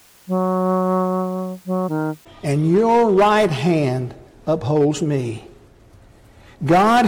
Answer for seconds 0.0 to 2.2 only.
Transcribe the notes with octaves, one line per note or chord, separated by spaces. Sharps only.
F#3
F#3
D#3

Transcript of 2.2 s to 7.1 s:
and your right hand upholds me. God